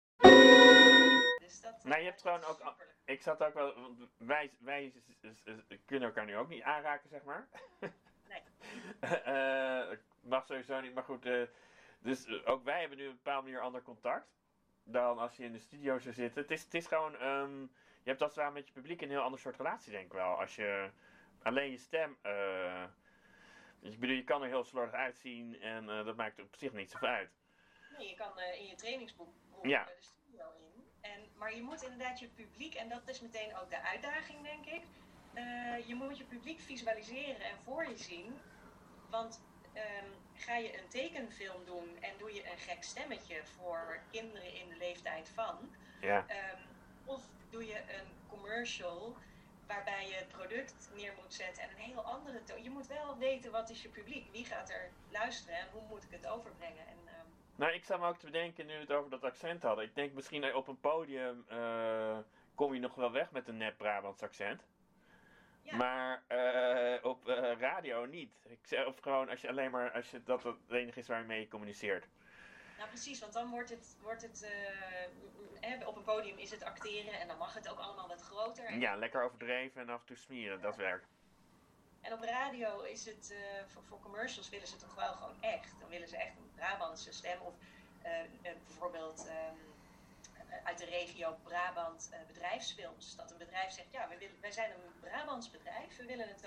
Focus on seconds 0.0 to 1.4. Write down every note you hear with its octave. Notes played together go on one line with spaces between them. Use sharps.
C4 C#4 F#4 G#4 B4 A#6